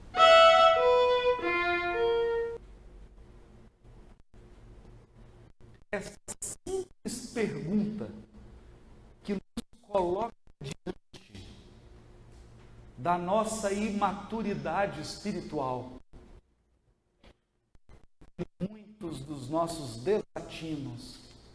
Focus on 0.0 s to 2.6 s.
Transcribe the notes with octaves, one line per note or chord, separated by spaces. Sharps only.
E5 F#5
B4
F4
A#4